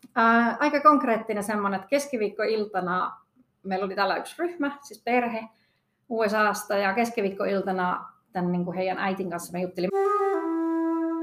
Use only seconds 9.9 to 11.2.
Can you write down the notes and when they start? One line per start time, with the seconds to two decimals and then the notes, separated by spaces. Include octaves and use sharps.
9.91 G4
10.05 G#4
10.19 G4
10.33 E4